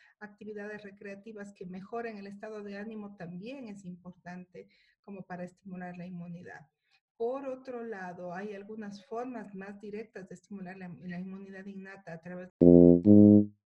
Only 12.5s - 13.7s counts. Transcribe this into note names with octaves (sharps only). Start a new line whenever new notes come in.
F2
G#2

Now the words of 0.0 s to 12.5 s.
actividades recreativas que mejoren el estado de ánimo también es importante como para estimular la inmunidad. Por otro lado, hay algunas formas más directas de estimular la, inmunidad innata a través